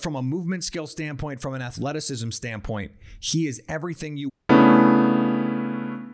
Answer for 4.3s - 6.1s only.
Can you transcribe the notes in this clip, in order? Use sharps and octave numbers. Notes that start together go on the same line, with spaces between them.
C#3 A3 B3 C#4 D4 E4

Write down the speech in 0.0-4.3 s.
from a movement skill standpoint, from an athleticism standpoint, he is everything you